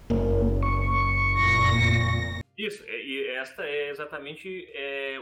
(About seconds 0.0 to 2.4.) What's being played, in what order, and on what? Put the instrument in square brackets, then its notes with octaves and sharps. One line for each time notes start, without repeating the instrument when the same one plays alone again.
[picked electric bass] F#1 [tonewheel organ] A#3
[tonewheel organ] C#6
[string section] F2 A#2 A#6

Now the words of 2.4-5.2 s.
Isso, e esta é exatamente é,